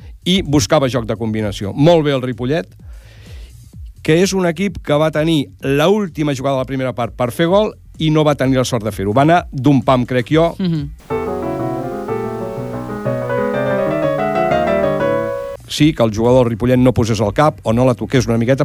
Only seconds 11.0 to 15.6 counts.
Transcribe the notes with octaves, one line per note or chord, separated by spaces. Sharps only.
E2 G4 A4
F#3 F#4 G#4
C#3 E4 F#4
B2 E4 F#4
C4
F4 G4
G#3
A#2 G4 A4
A3
F#3
B2
B1
G#3
B2 C#5 D#5
B3
B4 C#5
G#3
C3 C5 D5
C5 D5
G3
C#5 D#5
D#3 D5 E5
D3 C#5 D#5
G#3 E5 F#5
F3 E5 F#5
D#2 D#5 F5
G3 D5 E5
D3 C#5 D#5
A2 B4 C#5